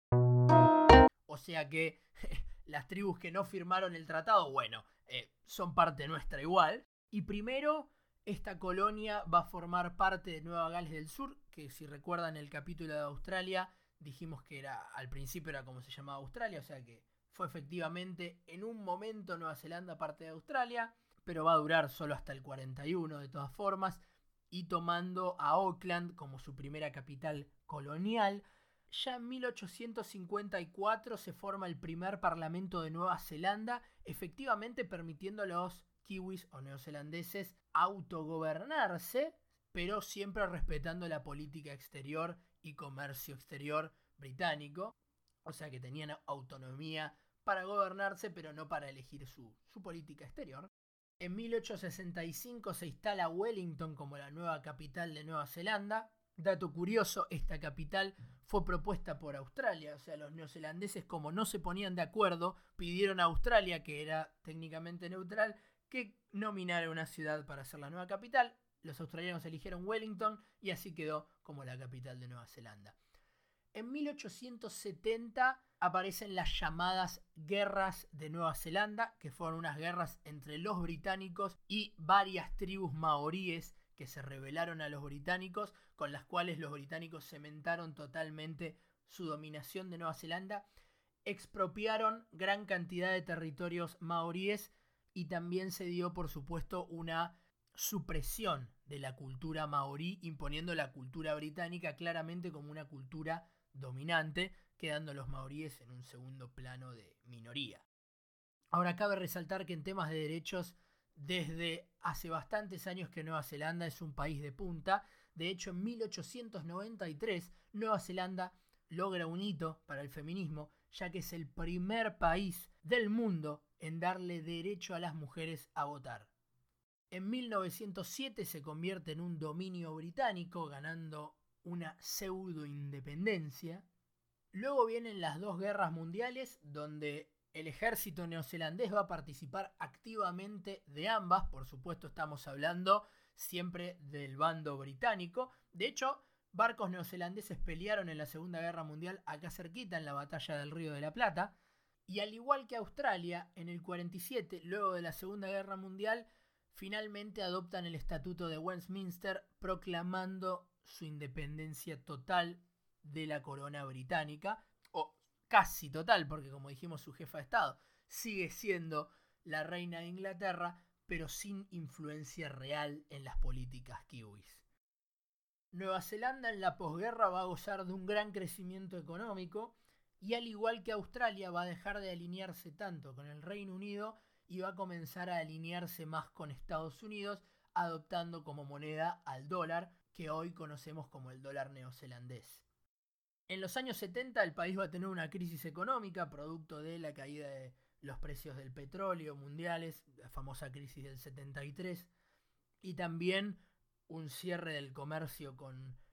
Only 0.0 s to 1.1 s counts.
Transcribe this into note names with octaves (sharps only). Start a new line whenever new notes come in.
B2
D#4 F4 E5
C#2 C4 A#4